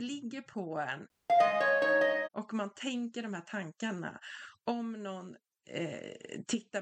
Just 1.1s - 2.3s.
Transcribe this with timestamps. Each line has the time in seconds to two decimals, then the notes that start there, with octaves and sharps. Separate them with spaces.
1.30 F5
1.40 G#3 D#5
1.60 C#5
1.81 D#4 C#5
2.01 D#5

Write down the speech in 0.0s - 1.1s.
ja. ligger på en